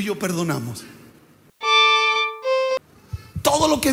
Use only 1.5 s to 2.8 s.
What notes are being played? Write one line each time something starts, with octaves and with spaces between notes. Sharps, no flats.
A4 D6
C5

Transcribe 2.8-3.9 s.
Todo lo que